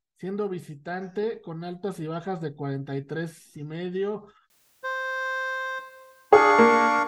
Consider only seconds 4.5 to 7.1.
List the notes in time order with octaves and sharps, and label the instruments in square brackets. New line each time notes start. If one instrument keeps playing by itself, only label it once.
[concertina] C5
[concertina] D4 F5 C#6 [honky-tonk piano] G#4
[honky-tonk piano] A#3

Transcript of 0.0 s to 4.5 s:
siendo visitante con altas y bajas de 43 y medio.